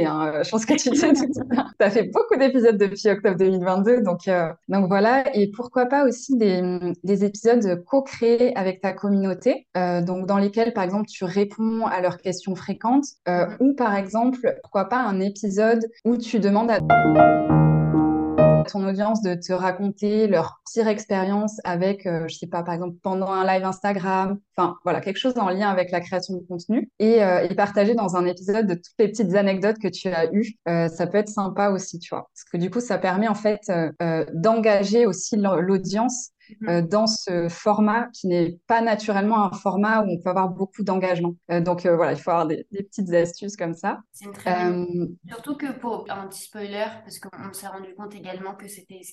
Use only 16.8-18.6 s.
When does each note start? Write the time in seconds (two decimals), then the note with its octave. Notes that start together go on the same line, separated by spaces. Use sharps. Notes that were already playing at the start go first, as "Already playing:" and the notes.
Already playing: D#2
16.90 F5
17.05 D#3
17.15 D#5
17.19 F5
17.49 D#2
17.94 D#3
18.38 D#2 D#5